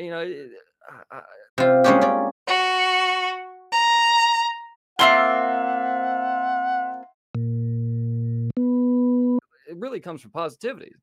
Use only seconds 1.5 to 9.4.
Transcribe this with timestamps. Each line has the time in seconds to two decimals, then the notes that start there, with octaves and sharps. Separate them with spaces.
1.58 C3 F4
1.84 G3 G#3 A#3 C#4 D4 G4
2.01 C#4 D5
2.46 F#4
3.71 A#5
4.99 A#3 C4 F4 E5 F#5 C6 G7
7.35 A#2
8.57 B3